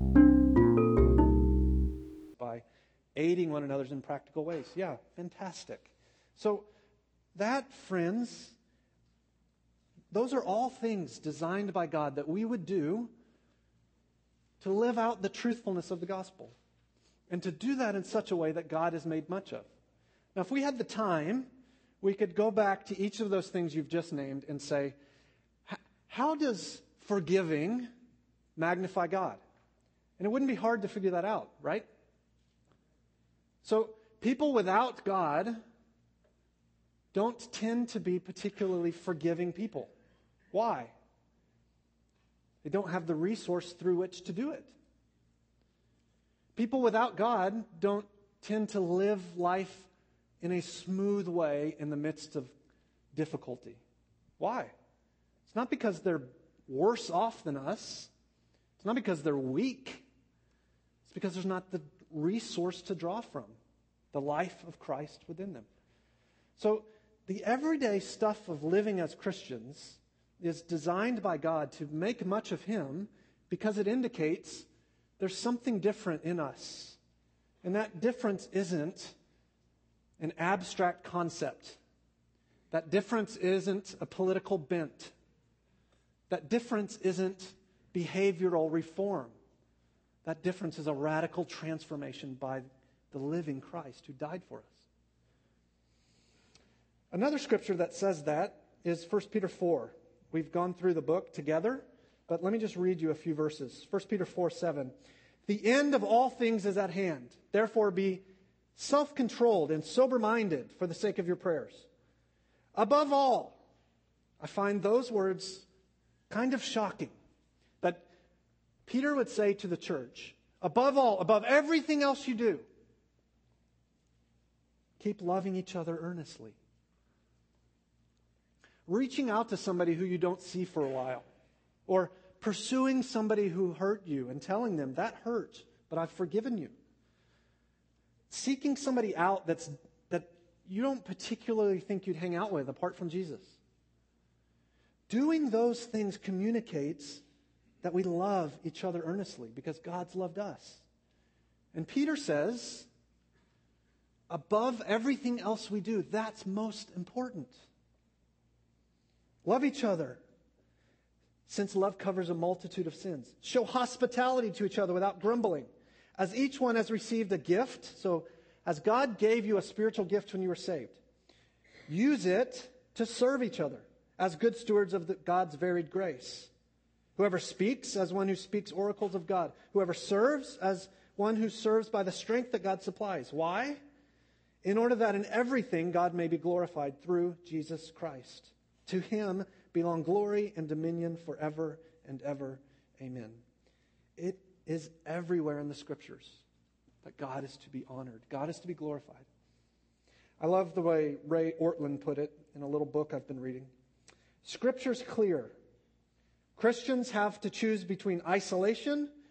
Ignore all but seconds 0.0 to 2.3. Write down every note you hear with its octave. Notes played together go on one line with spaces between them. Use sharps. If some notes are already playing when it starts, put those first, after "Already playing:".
Already playing: C2
C4 D4
A#2 F4
A4
C2 G4
D#4